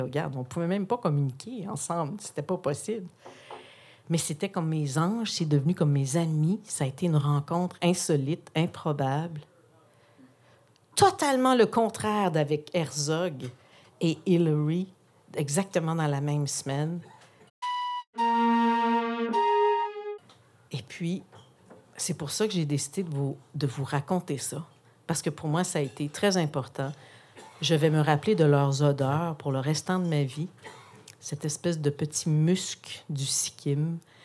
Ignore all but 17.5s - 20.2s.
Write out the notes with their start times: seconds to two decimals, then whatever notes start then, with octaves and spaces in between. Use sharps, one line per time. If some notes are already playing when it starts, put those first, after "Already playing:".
17.62 B5
18.18 A#3 A#5
19.33 G#4 A#5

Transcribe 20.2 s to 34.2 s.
Et puis, c'est pour ça que j'ai décidé de vous, de vous raconter ça, parce que pour moi, ça a été très important. Je vais me rappeler de leurs odeurs pour le restant de ma vie, cette espèce de petit musc du sikkim,